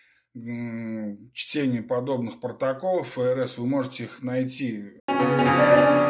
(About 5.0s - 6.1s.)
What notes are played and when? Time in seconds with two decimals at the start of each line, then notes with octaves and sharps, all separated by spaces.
5.08 C#4
5.19 C#3 B3
5.39 C#4
5.45 F2
5.58 D4
5.69 F2 D4
5.77 C#4